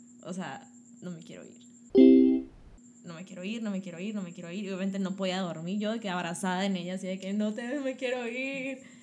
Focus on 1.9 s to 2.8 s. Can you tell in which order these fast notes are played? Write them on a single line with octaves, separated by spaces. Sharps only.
G4 C4 E4